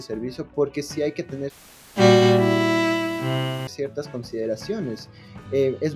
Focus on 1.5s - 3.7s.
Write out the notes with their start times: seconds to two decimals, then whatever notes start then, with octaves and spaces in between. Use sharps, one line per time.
1.97 A#2 G3 F#4
2.39 E4
3.20 C3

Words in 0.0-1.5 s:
servicio porque sí hay que tener